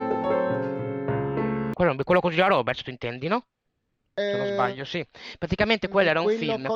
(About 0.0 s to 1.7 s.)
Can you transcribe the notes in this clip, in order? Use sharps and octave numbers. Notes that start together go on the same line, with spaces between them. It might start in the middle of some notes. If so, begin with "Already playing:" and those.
Already playing: A2 F#3 C4 A4
A4
F#3 C#5
A4 C5
C#3
C#3
C#2
A3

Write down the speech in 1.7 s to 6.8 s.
Quello, quello con Giulia Roberts, tu intendi, no? Se non sbaglio, sì. Praticamente quello era un film con...